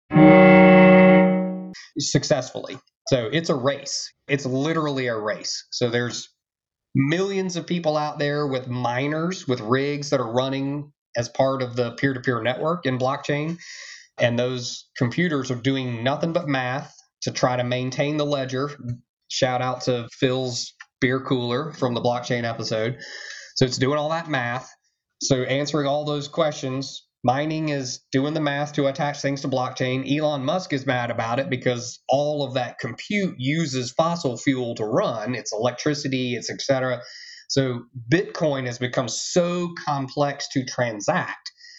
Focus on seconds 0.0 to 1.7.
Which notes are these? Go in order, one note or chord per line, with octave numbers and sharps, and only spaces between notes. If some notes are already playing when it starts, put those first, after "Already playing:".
D#3 F#3